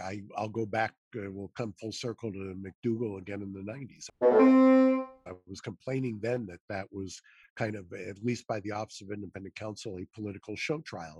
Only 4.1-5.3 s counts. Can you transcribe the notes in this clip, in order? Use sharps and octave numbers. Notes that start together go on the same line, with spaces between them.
B2
A2
C4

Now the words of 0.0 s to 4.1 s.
I I'll go back. Uh, we'll come full circle to McDougal again in the '90s.